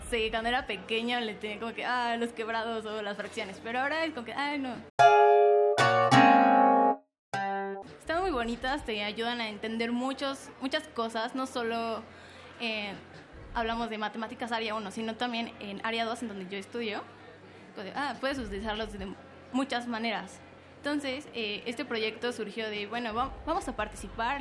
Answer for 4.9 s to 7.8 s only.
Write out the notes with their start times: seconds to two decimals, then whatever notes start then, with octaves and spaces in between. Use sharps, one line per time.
4.99 G#4 D5 F5
5.78 A#2 F#4 C#5 D5
6.11 G#3 A#3 C4 C#4
7.34 G3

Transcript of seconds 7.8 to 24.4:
están muy bonitas, te ayudan a entender muchos, muchas cosas, no solo eh, hablamos de matemáticas área 1, sino también en área 2, en donde yo estudio. Ah, puedes utilizarlos de muchas maneras. Entonces, eh, este proyecto surgió de, bueno, va- vamos a participar.